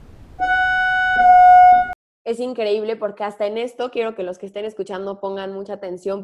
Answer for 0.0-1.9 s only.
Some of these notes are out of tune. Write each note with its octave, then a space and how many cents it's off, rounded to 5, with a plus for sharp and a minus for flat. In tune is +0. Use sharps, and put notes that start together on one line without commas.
F#5 +5
F#5 -30